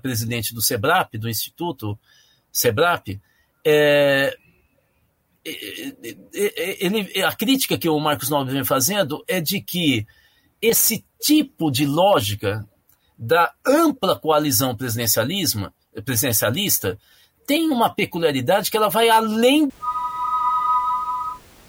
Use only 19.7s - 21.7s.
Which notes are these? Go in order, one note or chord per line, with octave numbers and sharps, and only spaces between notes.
B5 D#6